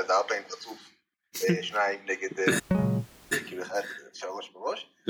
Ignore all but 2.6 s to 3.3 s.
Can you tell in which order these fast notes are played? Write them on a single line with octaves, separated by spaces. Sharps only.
F#3 G#3 C#3 A#2